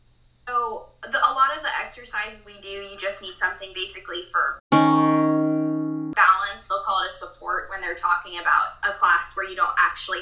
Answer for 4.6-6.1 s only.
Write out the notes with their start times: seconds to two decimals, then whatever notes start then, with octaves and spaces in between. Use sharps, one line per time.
4.72 D#3 C#4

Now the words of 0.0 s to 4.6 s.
so the, a lot of the exercises we do, you just need something basically for